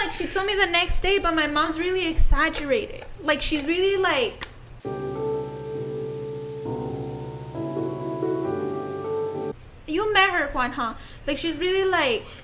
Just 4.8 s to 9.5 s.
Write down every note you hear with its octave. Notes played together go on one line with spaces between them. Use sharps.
C#2 B2 G3 C#4 G4
A4
C#2 B2 G3 C#4
C#2 B2 G3 C#4
C#2 B2 G3 C#4 E4
F#4
E4
F#4
G2 D3 A3 C#4 G4
G4
A4
D3 A3 C#4 G4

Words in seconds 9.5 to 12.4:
you met her, Juan, huh? Like she's really like